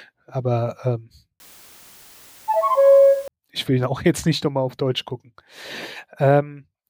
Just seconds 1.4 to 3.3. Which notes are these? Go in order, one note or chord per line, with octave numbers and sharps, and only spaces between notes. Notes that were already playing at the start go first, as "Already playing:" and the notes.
A5
E5
C#6
C6
C#5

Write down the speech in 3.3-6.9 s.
ich will ihn auch jetzt nicht nochmal auf Deutsch gucken. Ähm,